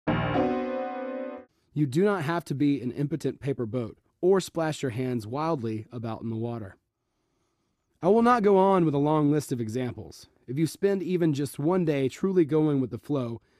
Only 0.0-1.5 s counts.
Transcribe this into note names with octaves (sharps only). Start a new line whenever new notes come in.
A#1 D#2 D#3
B3 C4 D4 F#4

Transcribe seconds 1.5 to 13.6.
You do not have to be an impotent paper boat or splash your hands wildly about in the water. I will not go on with a long list of examples. If you spend even just one day truly going with the flow,